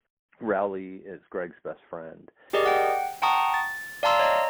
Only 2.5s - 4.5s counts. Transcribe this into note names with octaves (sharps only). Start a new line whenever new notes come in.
G4 G#4 A#4 D5 D#5
F#5 G5
F#5 G5 A5 A#5 C#6 D#6
A6
D5 F5 A5 A#5 C6 E6
C#5 D#5 A#5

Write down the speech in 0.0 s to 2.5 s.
Rowley is Greg's best friend,